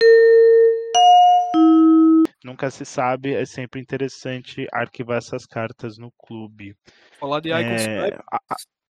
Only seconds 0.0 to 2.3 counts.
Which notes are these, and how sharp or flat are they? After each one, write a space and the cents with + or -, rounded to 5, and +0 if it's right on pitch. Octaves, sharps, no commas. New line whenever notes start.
A#4 -35
F5 +45
E4 -45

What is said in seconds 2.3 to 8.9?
nunca se sabe. É sempre interessante arquivar essas cartas no clube. Falar de Icon É, Swaps, a-